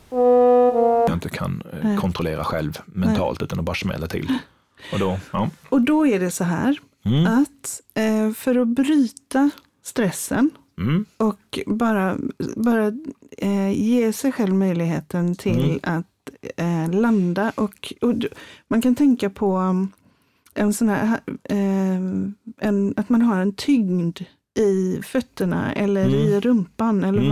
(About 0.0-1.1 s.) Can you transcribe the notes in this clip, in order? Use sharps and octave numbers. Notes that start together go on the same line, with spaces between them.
B3
A#3